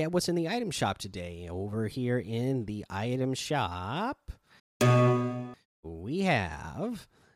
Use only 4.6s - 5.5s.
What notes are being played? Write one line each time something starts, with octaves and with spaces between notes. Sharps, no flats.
B2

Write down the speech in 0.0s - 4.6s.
at what's in the item shop today. Over here in the item shop